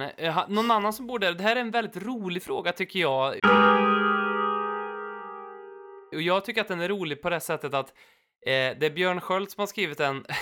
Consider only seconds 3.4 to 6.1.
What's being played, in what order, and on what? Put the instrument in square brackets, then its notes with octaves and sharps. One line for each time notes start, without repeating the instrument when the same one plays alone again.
[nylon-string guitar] G#3 B4 [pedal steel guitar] G4 G#4 A#4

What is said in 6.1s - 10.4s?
Och jag tycker att den är rolig på det sättet att eh, det är Björn Sköld som har skrivit den.